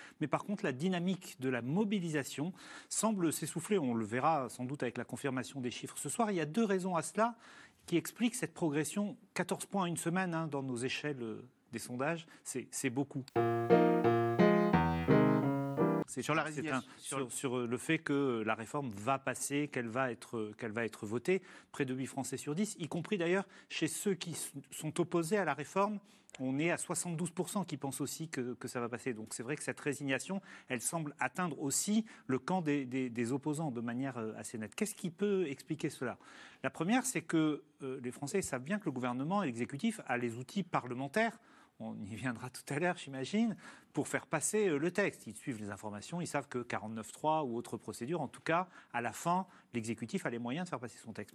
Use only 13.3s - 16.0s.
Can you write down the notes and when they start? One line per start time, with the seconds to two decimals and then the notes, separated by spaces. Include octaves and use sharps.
13.36 A#2
13.70 F3 A#3 D#4
14.04 A#2
14.39 F3 G#3
14.73 E2
15.08 C3 D#3 G#3
15.43 C#3
15.77 E3 G3 A#3 D4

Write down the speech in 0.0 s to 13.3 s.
Mais par contre, la dynamique de la mobilisation semble s'essouffler. On le verra sans doute avec la confirmation des chiffres ce soir. Il y a deux raisons à cela qui expliquent cette progression. 14 points une semaine hein, dans nos échelles des sondages, c'est beaucoup.